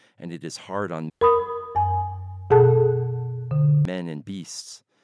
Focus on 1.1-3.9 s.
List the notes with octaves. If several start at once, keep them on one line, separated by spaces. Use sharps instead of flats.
A#4 B5 D#6
F#2 G#5
B2 G#4 A4 F#5 A5 F#6
D3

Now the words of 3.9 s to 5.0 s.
men and beasts.